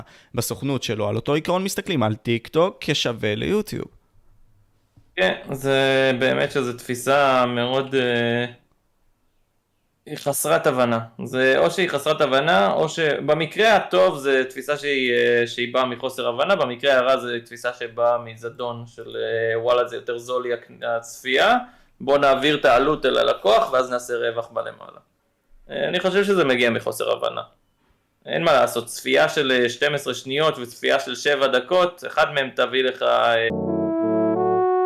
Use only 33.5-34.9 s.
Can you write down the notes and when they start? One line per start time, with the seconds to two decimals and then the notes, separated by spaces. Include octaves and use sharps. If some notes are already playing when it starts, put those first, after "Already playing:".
Already playing: F#2 D#3 F#3 A3
33.65 E4
34.01 A2 F#3 A3
34.36 F#4